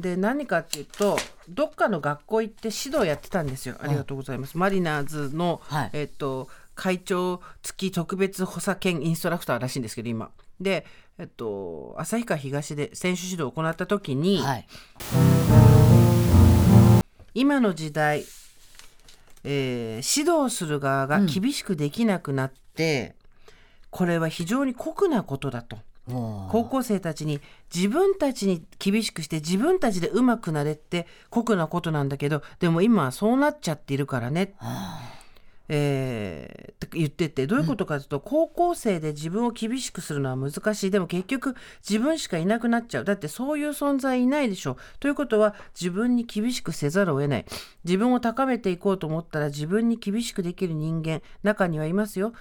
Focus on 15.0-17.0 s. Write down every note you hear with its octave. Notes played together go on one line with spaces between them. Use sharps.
G2 C3 E3
G#1 F#2 A#2 D3 D#3 A3
A#2 F3
F1 C2 F2 A#2 F3
A1 F2 A#2 F3 G3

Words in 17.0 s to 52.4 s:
今の時代、えー指導する側が厳しくできなくなって、これは非常に酷なことだと。高校生たちに自分たちに厳しくして自分たちで上手くなれって酷なことなんだけど、でも今はそうなっちゃっているからね。えーって言ってて、どういうことかというと、高校生で自分を厳しくするのは難しい。でも結局自分しかいなくなっちゃう。だってそういう存在いないでしょ。ということは自分に厳しくせざるを得ない。自分を高めていこうと思ったら自分に厳しくできる人間、中にはいますよ。